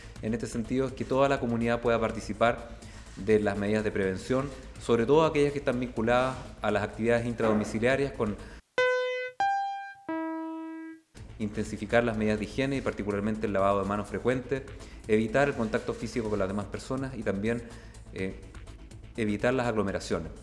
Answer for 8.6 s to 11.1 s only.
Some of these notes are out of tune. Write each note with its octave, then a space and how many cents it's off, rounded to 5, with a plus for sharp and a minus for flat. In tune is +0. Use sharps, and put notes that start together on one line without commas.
B4 +30
G5 +15
E4 -40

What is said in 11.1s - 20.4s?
intensificar las medidas de higiene y particularmente el lavado de manos frecuente, evitar el contacto físico con las demás personas y también eh, evitar las aglomeraciones.